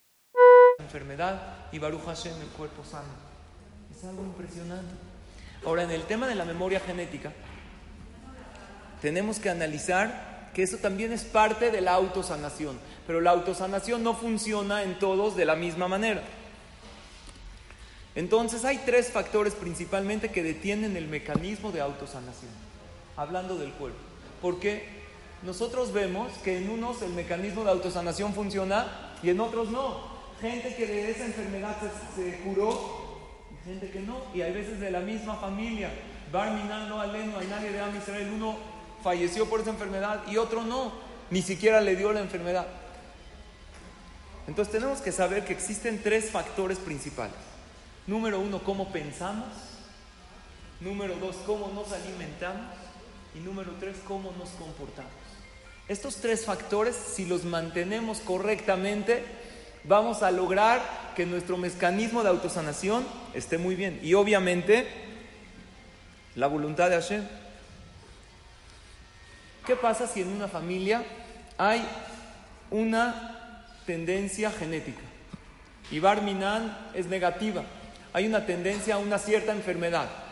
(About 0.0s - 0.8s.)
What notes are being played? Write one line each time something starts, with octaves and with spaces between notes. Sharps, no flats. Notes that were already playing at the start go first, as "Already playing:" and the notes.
B4